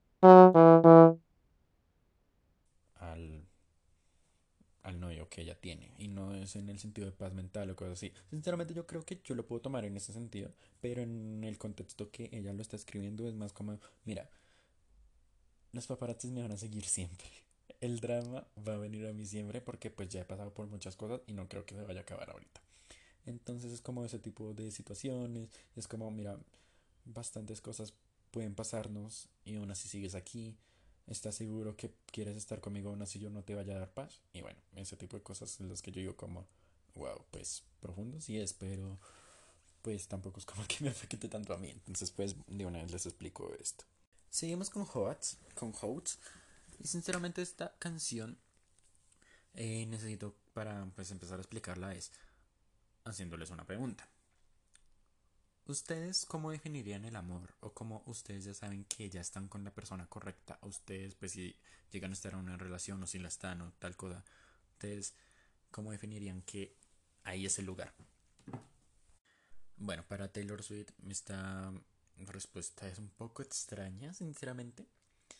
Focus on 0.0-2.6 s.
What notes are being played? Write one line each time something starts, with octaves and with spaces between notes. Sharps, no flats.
F#3
E3
E3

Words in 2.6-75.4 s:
al al novio que ella tiene y no es en el sentido de paz mental o cosas así. Sinceramente yo creo que yo lo puedo tomar en ese sentido, pero en el contexto que ella lo está escribiendo es más como, mira, los paparazzis me van a seguir siempre. El drama va a venir a mí siempre porque pues ya he pasado por muchas cosas y no creo que se vaya a acabar ahorita. Entonces es como ese tipo de situaciones, es como, mira, bastantes cosas pueden pasarnos y aún así sigues aquí ¿Estás seguro que quieres estar conmigo aún así yo no te vaya a dar paz? Y bueno, ese tipo de cosas en las que yo digo como, wow, pues profundo sí es, pero pues tampoco es como que me afecte tanto a mí. Entonces pues de una vez les explico esto. Seguimos con Hots, con Hots. Y sinceramente esta canción eh, necesito para pues empezar a explicarla es haciéndoles una pregunta. ¿Ustedes cómo definirían el amor? ¿O cómo ustedes ya saben que ya están con la persona correcta? ustedes, pues si llegan a estar en una relación o si la están o tal cosa? ¿Ustedes cómo definirían que ahí es el lugar? Bueno, para Taylor Swift esta respuesta es un poco extraña, sinceramente.